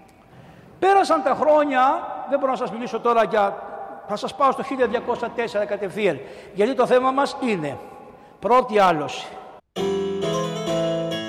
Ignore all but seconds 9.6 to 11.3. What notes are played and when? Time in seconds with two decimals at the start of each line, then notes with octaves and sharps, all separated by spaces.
9.76 F2 D3 G3 D5
10.22 C#3 E3 G#3
10.33 C5
10.44 B4
10.56 A4
10.67 A2 E3 A3 C4 B4
11.11 A2 C#5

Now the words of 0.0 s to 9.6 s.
Πέρασαν τα χρόνια, δεν μπορώ να σας μιλήσω τώρα για... Θα σας πάω στο 1204 κατευθείαν, γιατί το θέμα μας είναι πρώτη άλωση,